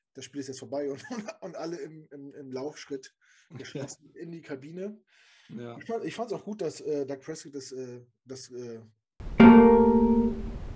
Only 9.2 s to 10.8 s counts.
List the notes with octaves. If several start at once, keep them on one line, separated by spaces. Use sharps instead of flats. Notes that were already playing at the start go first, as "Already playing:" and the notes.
A3 A#3 G4 A#4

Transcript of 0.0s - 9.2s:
das Spiel ist jetzt vorbei und, und alle im, im, im Laufschritt geschlossen in die Kabine. Ja. Ich fand es auch gut, dass äh, Doug Prescott das, äh, das äh,